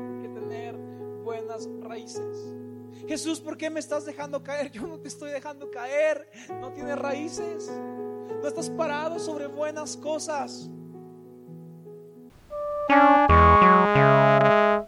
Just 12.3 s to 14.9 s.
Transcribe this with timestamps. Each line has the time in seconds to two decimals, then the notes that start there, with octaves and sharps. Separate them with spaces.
12.52 D5
12.90 C#4 D4 G#5
13.29 E2 G#3 C#6
13.62 F#3
13.95 C#3 E5
14.40 G#3